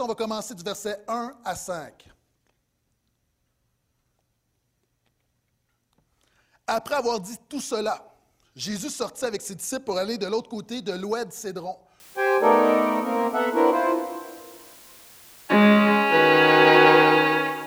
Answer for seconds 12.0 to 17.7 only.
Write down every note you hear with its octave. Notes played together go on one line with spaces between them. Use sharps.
G4 C5 G5 G#5
A3 B3 D#4 A4 A#4 D5
A#3 C4 A#4
B3 A4 E5 F#5
B3 C4 D4 E4 F#4 A#4
E4 F4 C5
G#3 C#4
D#3 F#4 B4